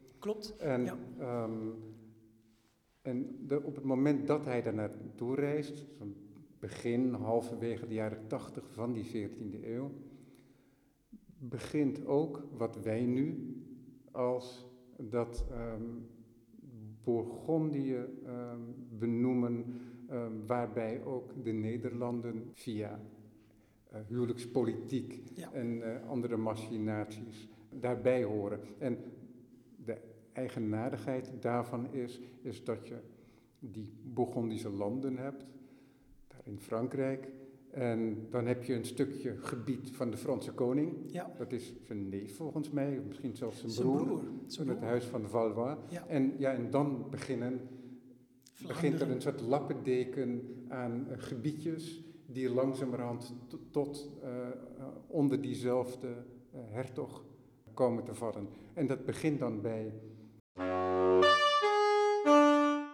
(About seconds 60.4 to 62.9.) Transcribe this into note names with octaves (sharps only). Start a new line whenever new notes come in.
F#2
D5
G#4
D4